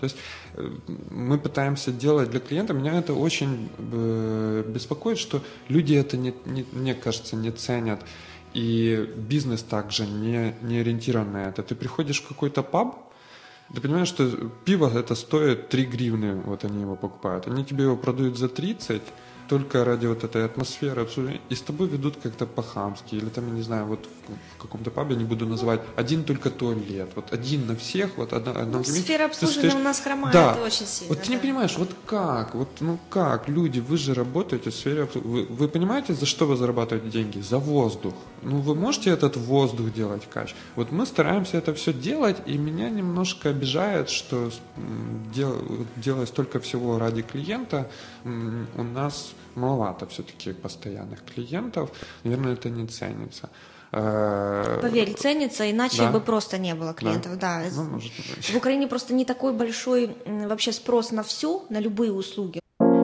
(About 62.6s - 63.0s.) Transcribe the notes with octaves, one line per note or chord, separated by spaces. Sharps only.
F3 A#3 C#4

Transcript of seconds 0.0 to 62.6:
То есть э, мы пытаемся делать для клиента. Меня это очень э, беспокоит, что люди это, не, не, мне кажется, не ценят. И бизнес также не, не ориентирован на это. Ты приходишь в какой-то паб, ты понимаешь, что пиво это стоит 3 гривны, вот они его покупают. Они тебе его продают за 30, только ради вот этой атмосферы обсуждения, и с тобой ведут как-то по-хамски, или там, я не знаю, вот в каком-то пабе, не буду называть, один только туалет, вот один на всех, вот одна, одна ну, Сфера обслуживания стоишь... у нас хромает да. очень сильно. Вот ты да. не понимаешь, вот как, вот ну как, люди, вы же работаете в сфере обслуживания, вы, вы понимаете, за что вы зарабатываете деньги? За воздух. Ну, вы можете этот воздух делать кач? Вот мы стараемся это все делать, и меня немножко обижает, что дел, делая столько всего ради клиента, у нас маловато все-таки постоянных клиентов, наверное, это не ценится. Э, Поверь, ценится, иначе да? бы просто не было клиентов. Да. да. Ну, может быть. В Украине просто не такой большой вообще спрос на все, на любые услуги.